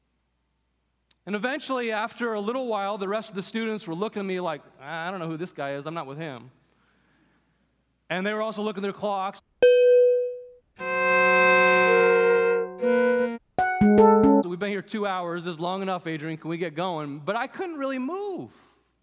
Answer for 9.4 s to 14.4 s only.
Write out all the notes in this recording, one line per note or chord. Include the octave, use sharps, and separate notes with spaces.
B4
F#3 C5
A#4
A#3 B4
F#5
G#3
A4
C#4